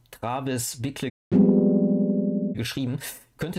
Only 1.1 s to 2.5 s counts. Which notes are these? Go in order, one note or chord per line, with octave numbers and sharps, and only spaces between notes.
F3 G3 G#3 B3 C4